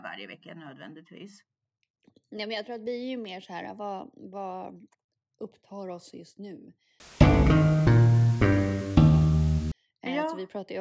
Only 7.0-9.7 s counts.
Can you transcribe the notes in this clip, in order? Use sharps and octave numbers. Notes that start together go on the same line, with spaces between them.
G1 C2 D3
D3 D#3
A#2
G2
D#2